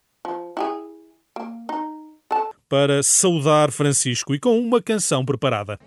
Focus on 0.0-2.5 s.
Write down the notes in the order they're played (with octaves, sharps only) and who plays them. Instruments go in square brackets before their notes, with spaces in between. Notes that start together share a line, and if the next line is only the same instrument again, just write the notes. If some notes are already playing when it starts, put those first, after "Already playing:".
[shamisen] F3
E4 G4 G#4
A#3
D#4
A4 A5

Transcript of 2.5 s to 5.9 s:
para saudar Francisco e com uma canção preparada.